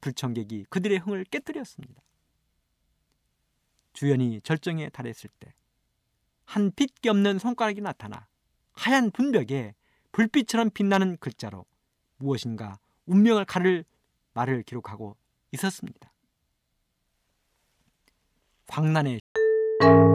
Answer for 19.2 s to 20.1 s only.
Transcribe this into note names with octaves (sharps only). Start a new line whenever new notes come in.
A4
G#2 E3 C#4 A#4 E5 G#5